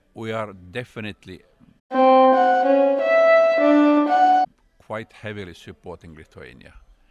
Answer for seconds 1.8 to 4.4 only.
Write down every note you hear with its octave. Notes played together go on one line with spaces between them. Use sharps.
C4
F#5
C#4
E5
D4
F#5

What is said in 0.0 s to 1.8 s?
We are definitely